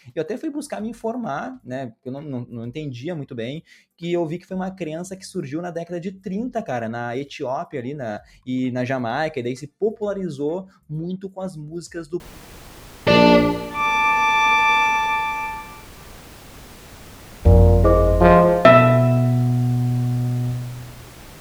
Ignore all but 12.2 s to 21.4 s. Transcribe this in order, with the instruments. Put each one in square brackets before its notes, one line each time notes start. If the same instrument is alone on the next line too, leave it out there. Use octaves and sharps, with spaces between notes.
[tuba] A#1 [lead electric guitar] D4 D5
[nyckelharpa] A5 D6
[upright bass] G1 F2 [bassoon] A#2
[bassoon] G#3 [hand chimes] E4 C5 D6
[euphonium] F3 [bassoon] G#3
[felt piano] B2 [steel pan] E5